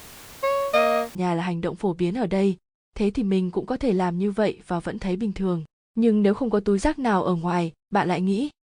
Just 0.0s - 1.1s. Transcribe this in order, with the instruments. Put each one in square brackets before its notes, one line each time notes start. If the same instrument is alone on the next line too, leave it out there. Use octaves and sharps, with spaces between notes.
[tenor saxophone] C#5
[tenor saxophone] A#3 [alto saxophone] D#5